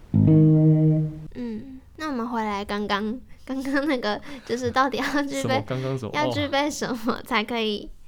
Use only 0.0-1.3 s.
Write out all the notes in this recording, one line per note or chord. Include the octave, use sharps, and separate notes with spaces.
G#1
D#3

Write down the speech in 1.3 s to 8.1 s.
嗯，那我们回来刚刚 刚刚那个，就是到底要具备刚刚什么？哦、要具备什么才可以